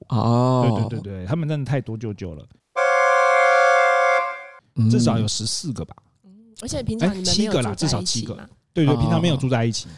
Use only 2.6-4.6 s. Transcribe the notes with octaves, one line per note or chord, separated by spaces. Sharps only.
C5 C#5 F5 F#5 C6 D6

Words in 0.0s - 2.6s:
哦对对对对，他们真的太多舅舅了，